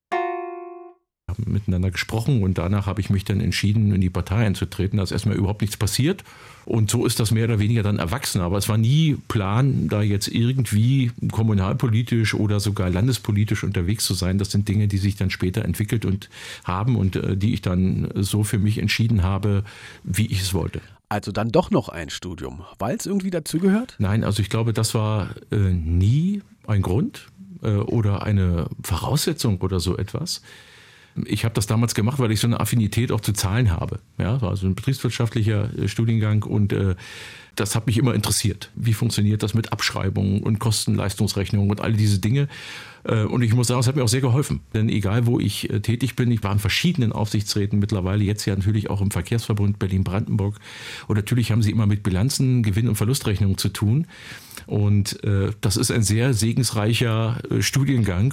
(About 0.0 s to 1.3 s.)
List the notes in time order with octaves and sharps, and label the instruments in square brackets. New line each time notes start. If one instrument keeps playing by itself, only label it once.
[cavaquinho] F4 F#4 A#5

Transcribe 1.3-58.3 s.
haben miteinander gesprochen und danach habe ich mich dann entschieden, in die Partei einzutreten. Da ist erstmal überhaupt nichts passiert. Und so ist das mehr oder weniger dann erwachsen. Aber es war nie Plan, da jetzt irgendwie kommunalpolitisch oder sogar landespolitisch unterwegs zu sein. Das sind Dinge, die sich dann später entwickelt und haben und äh, die ich dann so für mich entschieden habe, wie ich es wollte. Also dann doch noch ein Studium, weil es irgendwie dazugehört? Nein, also ich glaube, das war äh, nie ein Grund äh, oder eine Voraussetzung oder so etwas. Ich habe das damals gemacht, weil ich so eine Affinität auch zu Zahlen habe. Ja, war so ein betriebswirtschaftlicher äh, Studiengang und äh, das hat mich immer interessiert. Wie funktioniert das mit Abschreibungen und Kostenleistungsrechnungen und all diese Dinge? Äh, und ich muss sagen, es hat mir auch sehr geholfen. Denn egal, wo ich äh, tätig bin, ich war in verschiedenen Aufsichtsräten mittlerweile, jetzt ja natürlich auch im Verkehrsverbund Berlin-Brandenburg. Und natürlich haben sie immer mit Bilanzen, Gewinn- und Verlustrechnungen zu tun. Und äh, das ist ein sehr segensreicher Studiengang,